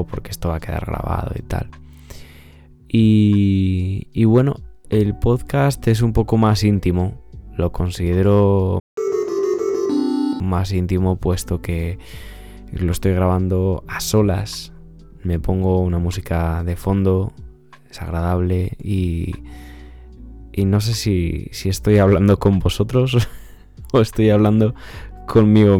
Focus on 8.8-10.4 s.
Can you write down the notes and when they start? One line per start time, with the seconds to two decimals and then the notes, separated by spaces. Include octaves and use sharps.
8.97 G4 A4
9.12 F#4 G#4
9.28 F4 G4
9.43 F#4 G#4
9.59 G4 A4
9.74 F4 G4
9.89 C4 D4